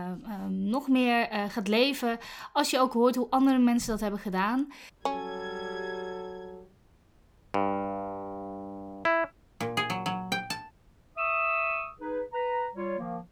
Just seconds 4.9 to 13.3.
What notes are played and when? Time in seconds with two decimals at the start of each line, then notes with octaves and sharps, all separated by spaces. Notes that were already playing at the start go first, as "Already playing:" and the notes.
5.05 F#3 G3 C#4 A4 G#6
7.54 G2
9.05 E4
9.60 A#2
9.77 G#4
9.90 F#3
10.06 F#3
10.32 G5
10.50 A5
11.17 E5 C#6 D#6 E6
12.01 D#4 G#4 B4
12.33 B4 A#5
12.76 G3 F4 C#5
12.99 D#3 F3 A#3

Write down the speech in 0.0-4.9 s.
nog meer gaat leven als je ook hoort hoe andere mensen dat hebben gedaan.